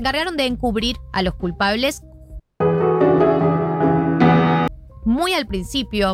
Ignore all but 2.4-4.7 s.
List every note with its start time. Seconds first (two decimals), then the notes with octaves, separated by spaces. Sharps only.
2.60 E2 G#4 B4
2.80 F#4 A4
3.01 C#3 E3 D4 F#4
3.20 E4 G#4
3.41 E2
3.80 C#3 E3
4.20 E2 B3